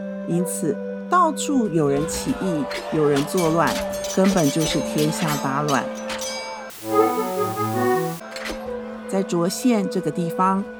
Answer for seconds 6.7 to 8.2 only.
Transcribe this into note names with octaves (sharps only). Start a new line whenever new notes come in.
A2
G#4
B3 A4
F#3 A4
A2 G#4
A2 G#4
B3 F#4
E3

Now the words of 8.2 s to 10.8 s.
在涿县这个地方，